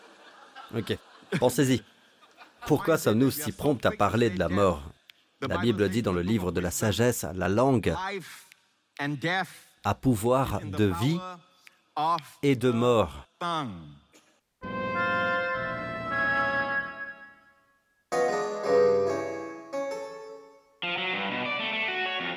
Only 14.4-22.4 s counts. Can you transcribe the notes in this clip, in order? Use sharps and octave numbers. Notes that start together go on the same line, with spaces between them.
A#1 G2 B2 C5
F5 A6
E1 A#1 E5
C#4 G#6
B3 C#4 F4 D#5 B5
G#3 D4
G2 C#3 G3
C#4 E4
C#4
A4
F3
F#3
G2
B2
D5
A3
A3
F#4
C#5
F2